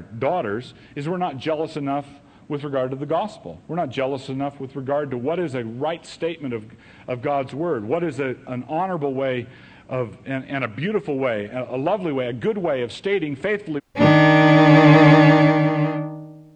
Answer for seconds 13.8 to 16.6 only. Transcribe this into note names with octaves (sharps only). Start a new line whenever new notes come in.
D#3 D4